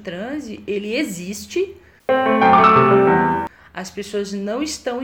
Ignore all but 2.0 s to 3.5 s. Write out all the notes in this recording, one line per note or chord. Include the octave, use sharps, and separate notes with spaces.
C4
A3
F#2 G5
D6
A3
E6
C3
G3
E2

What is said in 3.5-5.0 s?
as pessoas não estão